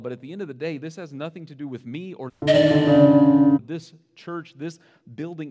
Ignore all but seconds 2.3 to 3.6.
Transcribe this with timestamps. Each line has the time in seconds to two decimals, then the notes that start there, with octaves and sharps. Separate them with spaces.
2.42 D3
2.48 D#5
2.54 D#3 D5
2.71 D3
2.87 C#3